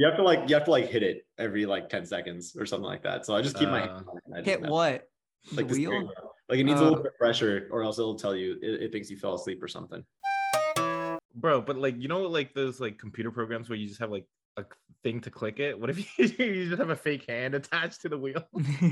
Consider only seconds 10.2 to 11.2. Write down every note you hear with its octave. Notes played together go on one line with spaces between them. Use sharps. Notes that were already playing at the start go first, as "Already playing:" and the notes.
G5
D#4
E3 C#5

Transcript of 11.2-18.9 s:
bro. But like you know, like those like computer programs where you just have like a thing to click it. What if you, you just have a fake hand attached to the wheel?